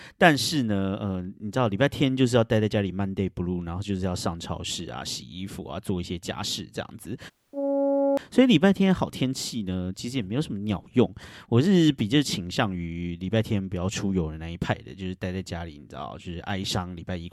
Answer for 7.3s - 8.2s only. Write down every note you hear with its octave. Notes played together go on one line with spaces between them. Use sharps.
C#4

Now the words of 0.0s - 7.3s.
但是呢，呃，你知道礼拜天就是要待在家里，Monday Blue，然后就是要上超市啊、洗衣服啊、做一些家事这样子。